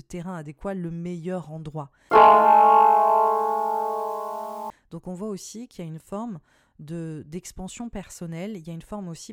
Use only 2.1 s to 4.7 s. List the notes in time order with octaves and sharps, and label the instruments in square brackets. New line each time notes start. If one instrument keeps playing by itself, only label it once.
[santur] G#3 A3 F5